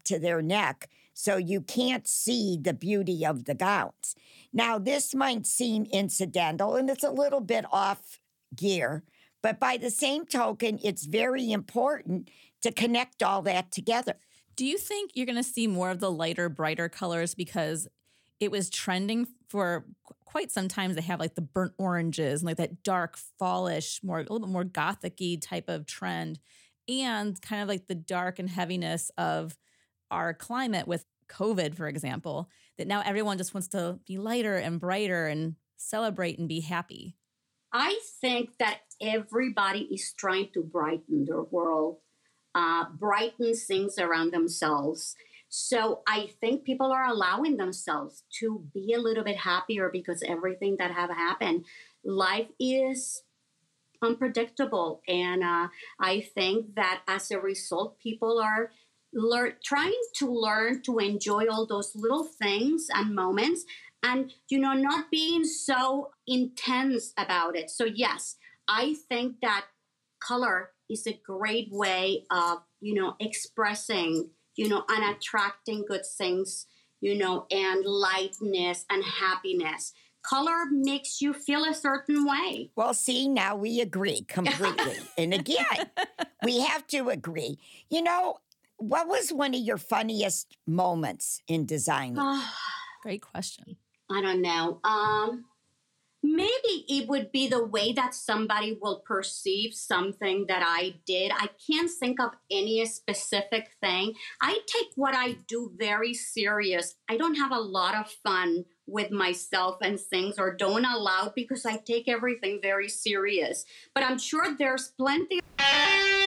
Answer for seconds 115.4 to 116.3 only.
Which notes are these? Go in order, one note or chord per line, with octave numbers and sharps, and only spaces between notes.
C#4
D4
G4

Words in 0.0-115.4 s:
to their neck so you can't see the beauty of the gowns. Now this might seem incidental and it's a little bit off gear, but by the same token it's very important to connect all that together. Do you think you're going to see more of the lighter brighter colors because it was trending for quite some time. They have like the burnt oranges and like that dark fallish, more a little bit more gothicy type of trend, and kind of like the dark and heaviness of our climate with COVID, for example. That now everyone just wants to be lighter and brighter and celebrate and be happy. I think that everybody is trying to brighten their world, uh, brighten things around themselves so I think people are allowing themselves to be a little bit happier because everything that have happened, life is unpredictable, and uh, I think that as a result, people are learn trying to learn to enjoy all those little things and moments, and you know, not being so intense about it. So yes, I think that color is a great way of you know expressing you know, and attracting good things, you know, and lightness and happiness. Color makes you feel a certain way. Well, see, now we agree completely. and again, we have to agree. You know, what was one of your funniest moments in designing? Great question. I don't know. Um, maybe it would be the way that somebody will perceive something that I did. I can't think of any specific thing. I take what I do very serious. I don't have a lot of fun with myself and things or don't allow because I take everything very serious. But I'm sure there's plenty